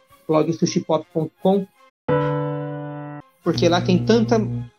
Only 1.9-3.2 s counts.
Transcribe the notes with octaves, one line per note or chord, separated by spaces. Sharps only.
D3 B4